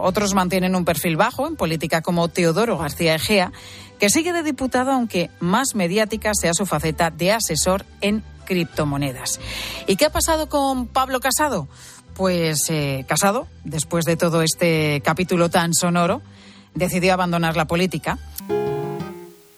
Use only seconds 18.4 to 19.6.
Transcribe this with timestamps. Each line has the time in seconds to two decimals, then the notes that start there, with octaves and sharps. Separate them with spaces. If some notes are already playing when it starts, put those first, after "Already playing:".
Already playing: G3
18.49 C3 F4 G#4
18.66 D3
18.83 G3
18.99 F3 D#4 G4